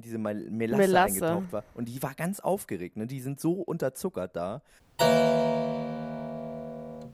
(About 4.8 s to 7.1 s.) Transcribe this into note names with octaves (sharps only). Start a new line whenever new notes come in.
D#2 E3 A#5